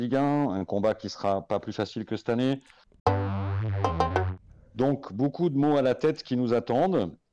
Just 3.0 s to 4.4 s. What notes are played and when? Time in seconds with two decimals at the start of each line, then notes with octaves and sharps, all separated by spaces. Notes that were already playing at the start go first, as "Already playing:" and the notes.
3.07 G2 B3 D4
3.60 A2
3.68 G2
3.84 C4
3.90 E2
4.00 C4
4.10 F#2
4.16 F#3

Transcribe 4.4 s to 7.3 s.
Donc beaucoup de mots à la tête qui nous attendent,